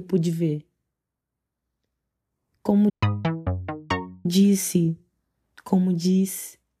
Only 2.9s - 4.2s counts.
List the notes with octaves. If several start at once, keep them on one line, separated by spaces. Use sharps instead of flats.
G#2 B5 D#6
E3
F#2
D#3
F#2 A#5 C#6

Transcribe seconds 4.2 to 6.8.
disse, como diz,